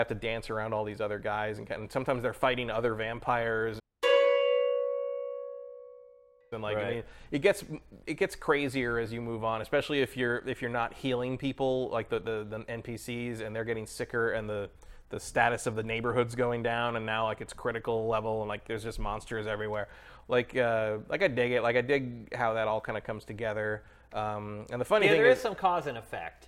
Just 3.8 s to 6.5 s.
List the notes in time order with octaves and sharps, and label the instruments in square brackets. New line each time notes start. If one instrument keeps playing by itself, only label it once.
[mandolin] B4 C#5